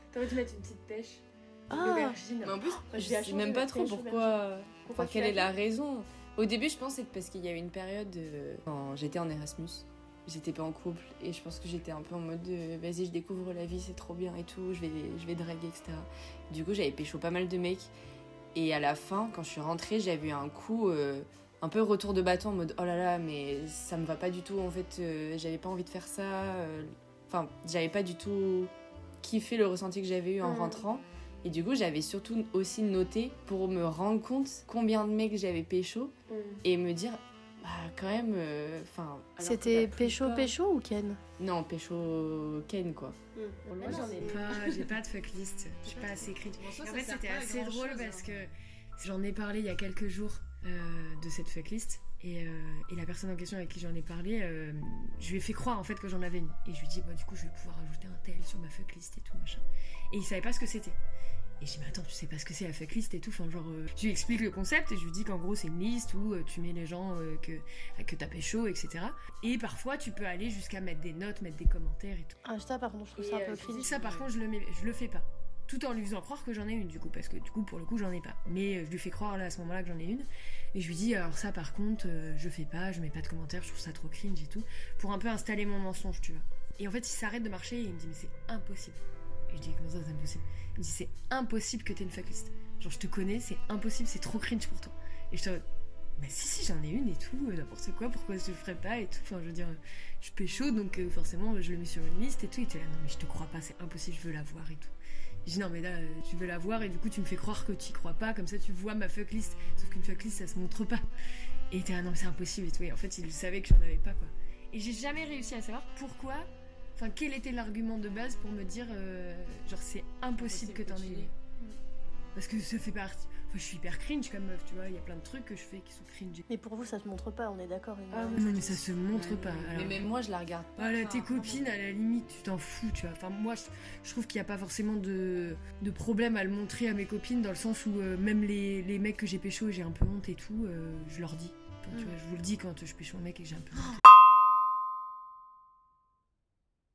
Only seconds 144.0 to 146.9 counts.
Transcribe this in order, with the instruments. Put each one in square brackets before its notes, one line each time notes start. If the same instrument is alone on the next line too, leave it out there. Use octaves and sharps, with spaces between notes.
[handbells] C6 D#6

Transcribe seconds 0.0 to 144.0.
T'aurais dû mettre une petite pêche. Ah L'aubergine. Mais en plus, je sais même pas trop pourquoi. Pourquoi quelle est la raison Au début, je pense que c'est parce qu'il y a eu une période euh, quand j'étais en Erasmus. J'étais pas en couple et je pense que j'étais un peu en mode de vas-y, je découvre la vie, c'est trop bien et tout, je vais, je vais draguer, etc. Du coup, j'avais pécho pas mal de mecs. Et à la fin, quand je suis rentrée, j'avais eu un coup euh, un peu retour de bâton en mode oh là là, mais ça me va pas du tout en fait, euh, j'avais pas envie de faire ça. euh, Enfin, j'avais pas du tout kiffé le ressenti que j'avais eu en Mm. rentrant. Et du coup, j'avais surtout aussi noté pour me rendre compte combien de mecs j'avais pécho Mm. et me dire, bah quand même, euh, enfin. C'était pécho pécho ou Ken? Non, pécho Ken quoi. Mm. Moi, j'en ai pas, j'ai pas de fucklist. Je suis pas assez critique. En fait, c'était assez drôle parce que j'en ai parlé il y a quelques jours euh, de cette fucklist. Et, euh, et la personne en question avec qui j'en ai parlé, euh, je lui ai fait croire en fait que j'en avais une. Et je lui ai dit, bah du coup, je vais pouvoir ajouter un tel sur ma fucklist et tout machin. Et il savait pas ce que c'était. Et j'ai dit, mais attends, tu sais pas ce que c'est la fucklist et tout. Enfin, genre, euh, je lui explique le concept et je lui dis qu'en gros, c'est une liste où euh, tu mets les gens euh, que, que t'as pécho, etc. Et parfois, tu peux aller jusqu'à mettre des notes, mettre des commentaires et tout. Ah, ça par contre, je trouve Et, ça un euh, peu je dis critique. Ça, par contre, je le, mets, je le fais pas. Tout en lui faisant croire que j'en ai une, du coup, parce que du coup, pour le coup, j'en ai pas. Mais euh, je lui fais croire à ce moment-là que j'en ai une. Et je lui dis, alors ça, par contre, euh, je fais pas, je mets pas de commentaires, je trouve ça trop cringe et tout. Pour un peu installer mon mensonge, tu vois. Et en fait, il s'arrête de marcher et il me dit, mais c'est impossible. Et je dis, comment ça, c'est impossible? Il me dit, c'est impossible que t'aies une fucklist. Genre, je te connais, c'est impossible, c'est trop cringe pour toi. Et je te bah si, si, j'en ai une et tout, euh, n'importe quoi, pourquoi je le ferais pas et tout. Enfin, je veux dire, je pécho, donc forcément, je le mets sur une liste et tout. Il était là, non, mais je te crois pas, c'est impossible, je veux la voir et tout. J'ai dit, non, mais là, euh, tu veux la voir et du coup, tu me fais croire que tu y crois pas, comme ça, tu vois ma fucklist. Sauf qu'une fucklist, ça se montre pas. Et était là, non, mais c'est impossible et tout. Et en fait, il savait que j'en avais pas, quoi. Et j'ai jamais réussi à savoir pourquoi, enfin, quel était l'argument de base pour me dire, euh, genre, c'est impossible que t'en aies. Parce que ça fait partie. Enfin, je suis hyper cringe comme meuf, tu vois. Il y a plein de trucs que je fais qui sont cringe. Mais pour vous, ça se montre pas, on est d'accord. Ah, Non, mais ça se montre pas. Mais Alors, même moi, je la regarde pas. voilà, tes copines, à la limite, tu t'en fous, tu vois. Enfin, moi, je, je trouve qu'il n'y a pas forcément de, de problème à le montrer à mes copines, dans le sens où euh, même les, les mecs que j'ai pécho et j'ai un peu honte et tout, euh, je leur dis. Enfin, tu Mm. vois, je vous le dis quand je pécho un mec et que j'ai un peu honte.